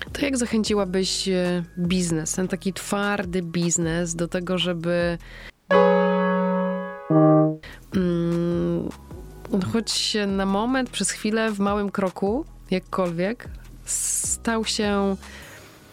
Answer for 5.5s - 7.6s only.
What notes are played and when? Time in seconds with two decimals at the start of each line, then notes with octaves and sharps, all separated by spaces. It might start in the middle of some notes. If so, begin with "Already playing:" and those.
5.71 F#3 G#4 B4 C#5
7.10 D#3 G4